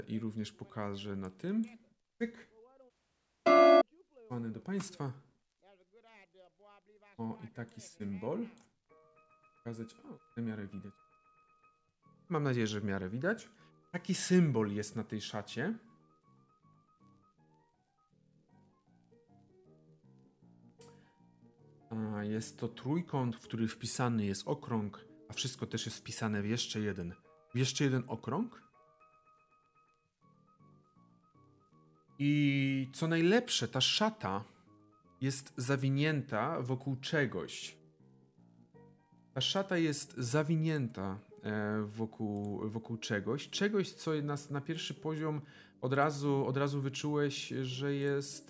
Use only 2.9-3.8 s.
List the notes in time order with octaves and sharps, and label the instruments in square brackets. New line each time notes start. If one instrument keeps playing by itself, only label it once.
[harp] C#4 D4 F4 [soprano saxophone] E5